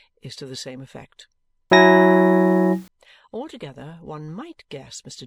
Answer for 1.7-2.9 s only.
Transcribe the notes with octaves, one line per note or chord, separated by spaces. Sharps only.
F#3 E4 G#5 A#6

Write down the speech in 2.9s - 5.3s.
Altogether, one might guess Mr.